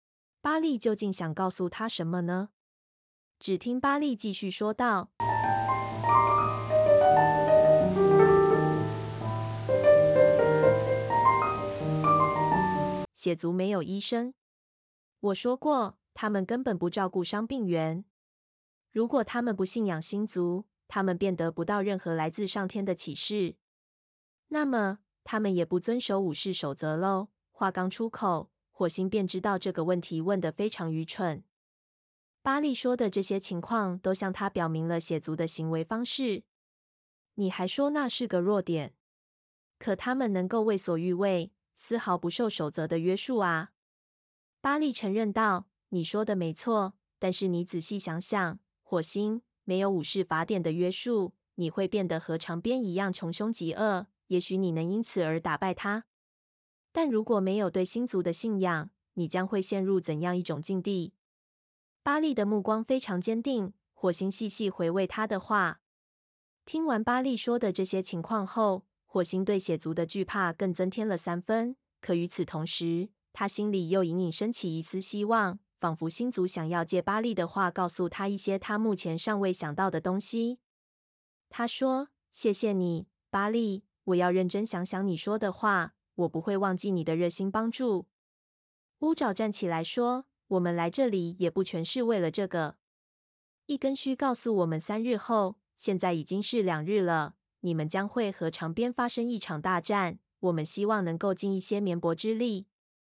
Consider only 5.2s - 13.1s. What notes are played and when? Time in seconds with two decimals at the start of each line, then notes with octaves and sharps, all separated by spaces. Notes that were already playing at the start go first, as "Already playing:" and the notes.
Already playing: A2 A#5
5.29 A5
5.44 A2 G5
5.68 C6
5.92 A2
6.04 A#5
6.09 D6
6.14 C6
6.27 D6
6.38 A2 D#6
6.70 D#5
6.86 G2 D5
7.01 F#5
7.09 D#3
7.17 A5
7.33 G2
7.48 D#5
7.56 D#3
7.65 D#5
7.80 F#2
7.96 G4
8.04 D#3
8.11 G4
8.19 A4
8.26 F#2 G4
8.51 D#3 A4
8.75 A2
9.21 A2
9.69 G2 C5
9.84 D5
9.92 D#3
10.16 G2 C5
10.39 D#3 A#4
10.63 A2 C5
10.87 C5
11.10 A2 A#5
11.25 C6
11.42 D#6
11.57 G2
11.80 D#3
12.04 G2 D6
12.20 C6
12.28 D#3
12.36 A#5
12.51 F#2 A5
12.74 D3